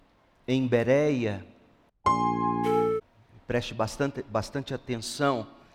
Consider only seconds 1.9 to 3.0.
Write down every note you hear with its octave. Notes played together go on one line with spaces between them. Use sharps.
A#1 G#5 C6
A4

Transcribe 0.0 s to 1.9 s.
em Bereia,